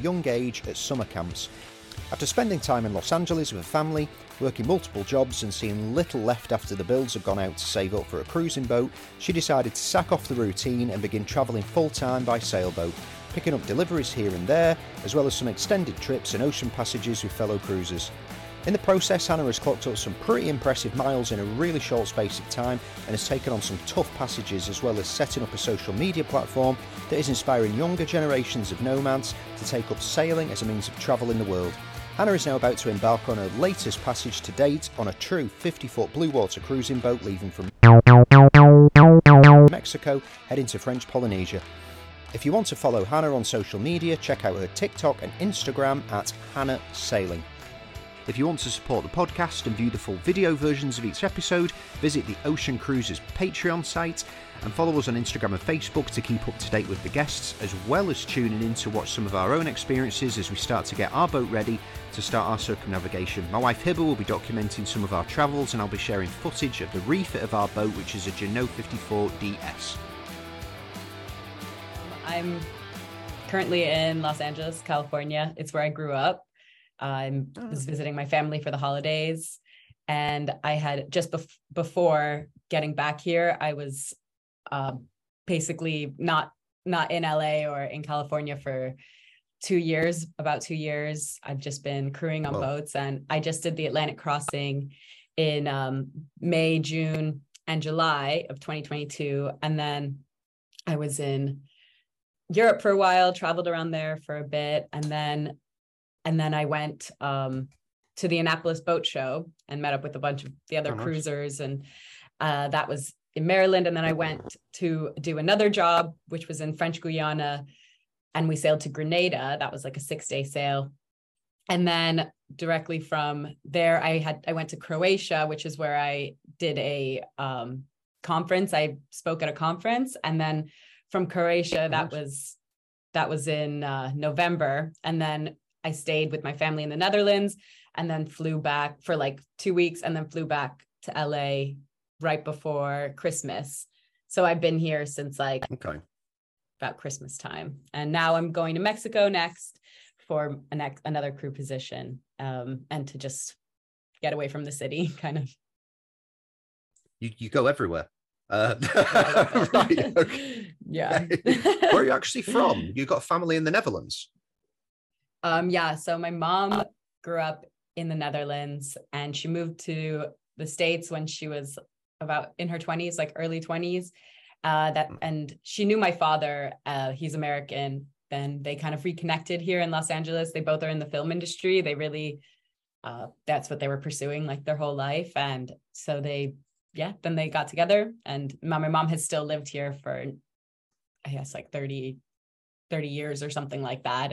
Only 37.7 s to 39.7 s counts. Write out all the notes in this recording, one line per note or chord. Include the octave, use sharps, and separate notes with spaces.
A#2
B2
C#3
D3
D3
E3
D3
C#3
D3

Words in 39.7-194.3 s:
Mexico heading to French Polynesia. If you want to follow Hannah on social media, check out her TikTok and Instagram at Hannah Sailing. If you want to support the podcast and view the full video versions of each episode, visit the Ocean Cruisers Patreon site and follow us on Instagram and Facebook to keep up to date with the guests, as well as tuning in to watch some of our own experiences as we start to get our boat ready to start our circumnavigation. My wife Hibba will be documenting some of our travels and I'll be sharing footage of the refit of our boat, which is a Jeanneau 54 DS. I'm currently in Los Angeles, California. It's where I grew up. I oh. was visiting my family for the holidays. And I had just bef- before getting back here, I was uh, basically not not in LA or in California for two years, about two years. I've just been crewing on boats, and I just did the Atlantic crossing in um, May, June, and July of 2022, and then I was in Europe for a while, traveled around there for a bit, and then and then I went um, to the Annapolis Boat Show and met up with a bunch of the other oh, cruisers, and uh, that was in Maryland. And then I went to do another job, which was in French Guiana, and we sailed to Grenada. That was like a six day sail, and then directly from there, I had I went to Croatia, which is where I did a um, conference. I spoke at a conference, and then from Croatia, that was that was in uh, November, and then I stayed with my family in the Netherlands and then flew back for like two weeks and then flew back to LA right before Christmas. So I've been here since like okay. about Christmas time. And now I'm going to Mexico next for an, another crew position um, and to just get away from the city kind of. You, you go everywhere. Uh, right. Yeah. Where are you actually from? You got family in the Netherlands? Um, yeah. So my mom grew up in the Netherlands and she moved to the States when she was about in her 20s, like early 20s. Uh, that and she knew my father. Uh, he's American. Then they kind of reconnected here in Los Angeles. They both are in the film industry. They really, uh, that's what they were pursuing like their whole life. And so they, yeah, then they got together. And my, my mom has still lived here for, I guess, like 30, 30 years or something like that.